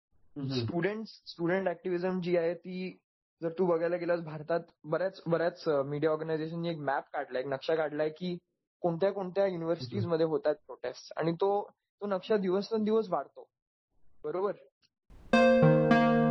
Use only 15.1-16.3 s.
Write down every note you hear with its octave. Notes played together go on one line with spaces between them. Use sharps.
A#3 C5
D#3
A#3